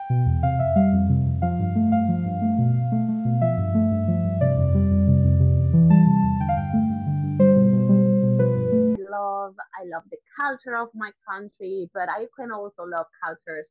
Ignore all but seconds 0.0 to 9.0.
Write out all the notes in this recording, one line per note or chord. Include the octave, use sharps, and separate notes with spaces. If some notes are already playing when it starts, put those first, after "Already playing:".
Already playing: G5
B2
E2
C3 F5
F2 E5
G3 F5
F2
C3
F2
F3 F5
G2
A3
G2 F5
F3
G2
A3
B2
B2
A3
A3
B2
F3 E5
G2
A3
G2
F3
G2
C3 D5
F2
G3
F2
C3
F2
C3
E2
E3
G3 A5
C3
E2
D3 G5
F5
G2 G5
A3
G2
D3
G2
G3 C5
B2
B2
G3
G3
B2
F3 B4
G2
A3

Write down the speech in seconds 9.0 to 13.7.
love I love the culture of my country, but I can also love cultures